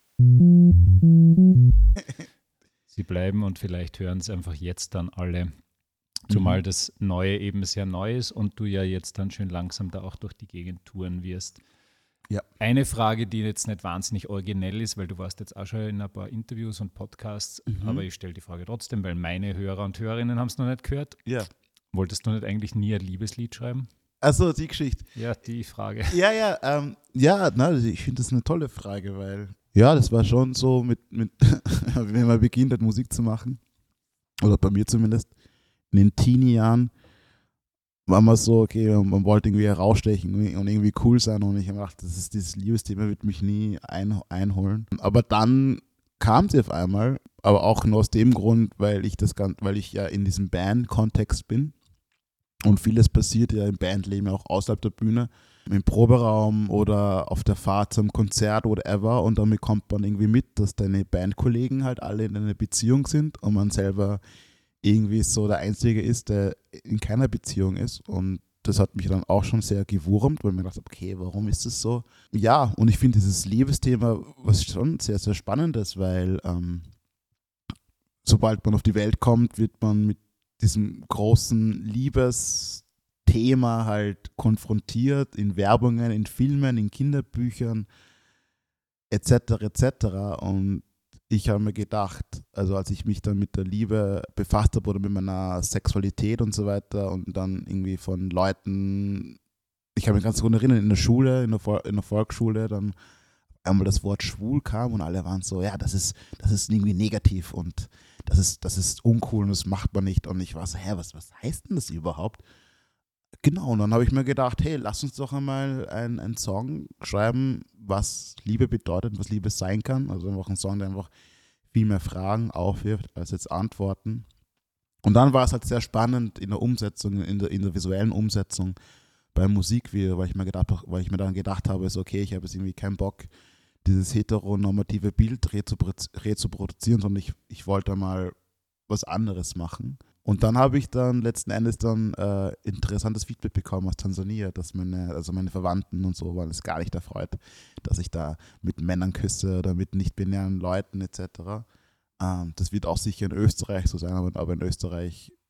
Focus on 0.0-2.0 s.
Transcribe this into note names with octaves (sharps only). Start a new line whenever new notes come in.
B2
F3
F2
F#2
E3
F#3
B2
G1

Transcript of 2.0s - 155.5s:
sie bleiben und vielleicht hören es einfach jetzt dann alle. Zumal mhm. das Neue eben sehr neu ist und du ja jetzt dann schön langsam da auch durch die Gegend touren wirst. Ja. Eine Frage, die jetzt nicht wahnsinnig originell ist, weil du warst jetzt auch schon in ein paar Interviews und Podcasts, mhm. aber ich stelle die Frage trotzdem, weil meine Hörer und Hörerinnen haben es noch nicht gehört. Ja. Wolltest du nicht eigentlich nie ein Liebeslied schreiben? Also die Geschichte. Ja, die Frage. Ja, ja, ähm, ja, na, ich finde das eine tolle Frage, weil ja, das war schon so mit, mit wenn man beginnt hat, Musik zu machen, oder bei mir zumindest, in den Teenie-Jahren, war man so, okay, man wollte irgendwie herausstechen und irgendwie cool sein und ich habe gedacht, das ist dieses Liebesthema wird mich nie ein, einholen. Aber dann kam sie auf einmal, aber auch nur aus dem Grund, weil ich das weil ich ja in diesem Band-Kontext bin und vieles passiert ja im Bandleben auch außerhalb der Bühne, im Proberaum oder auf der Fahrt zum Konzert oder ever. Und damit kommt man irgendwie mit, dass deine Bandkollegen halt alle in einer Beziehung sind und man selber irgendwie so der Einzige ist, der in keiner Beziehung ist. Und das hat mich dann auch schon sehr gewurmt, weil mir gedacht habe, okay, warum ist das so? Ja, und ich finde dieses Liebesthema was schon sehr, sehr spannend ist, weil ähm, sobald man auf die Welt kommt, wird man mit diesem großen Liebesthema halt konfrontiert in Werbungen, in Filmen, in Kinderbüchern. etc. etc. Und ich habe mir gedacht, also als ich mich dann mit der Liebe befasst habe oder mit meiner Sexualität und so weiter und dann irgendwie von Leuten, ich kann mich ganz gut erinnern, in der Schule, in der, in der Volksschule, dann einmal das Wort schwul kam und alle waren so, ja, das ist, das ist irgendwie negativ und das ist, das ist uncool und das macht man nicht. Und ich war so, hä, was, was heißt denn das überhaupt? Genau, und dann habe ich mir gedacht, hey, lass uns doch einmal einen Song schreiben, was Liebe bedeutet, was Liebe sein kann. Also einfach ein Song, der einfach viel mehr Fragen aufwirft als jetzt Antworten. Und dann war es halt sehr spannend in der Umsetzung, in der, in der visuellen Umsetzung beim Musikvideo, weil ich mir gedacht, weil ich mir dann gedacht habe, so okay, ich habe jetzt irgendwie keinen Bock, dieses heteronormative Bild rezuproduzieren, sondern ich, ich wollte mal was anderes machen. Und dann habe ich dann letzten Endes dann äh, interessantes Feedback bekommen aus Tansania, dass meine, also meine Verwandten und so waren es gar nicht erfreut, dass ich da mit Männern küsse oder mit nicht-binären Leuten etc. Ähm, das wird auch sicher in Österreich so sein, aber in Österreich